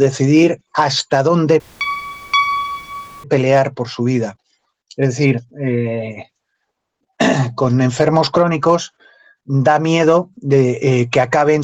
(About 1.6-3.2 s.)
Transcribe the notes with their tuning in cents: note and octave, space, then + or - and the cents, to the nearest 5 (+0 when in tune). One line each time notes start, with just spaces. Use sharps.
C#6 +40
C#6 +35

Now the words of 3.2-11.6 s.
pelear por su vida. Es decir, eh, con enfermos crónicos da miedo de eh, que acaben